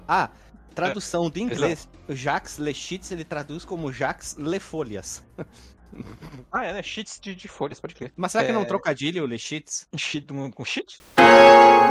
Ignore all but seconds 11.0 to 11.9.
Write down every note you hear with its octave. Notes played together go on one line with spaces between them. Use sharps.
A#2 C4 G#4 A4 C#5 G#5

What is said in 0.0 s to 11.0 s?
Ah, tradução do inglês. Jacques Lechitz, ele traduz como Jacques Lefolhas. Ah, é, né? Cheats de, de folhas, pode crer. Mas será que É. não é um trocadilho, Lechitz? Cheat, com com cheat?